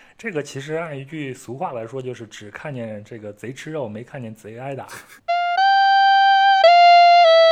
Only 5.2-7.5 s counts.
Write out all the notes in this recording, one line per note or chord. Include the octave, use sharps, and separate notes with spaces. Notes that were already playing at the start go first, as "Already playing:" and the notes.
F5
G5
E5
F5
E5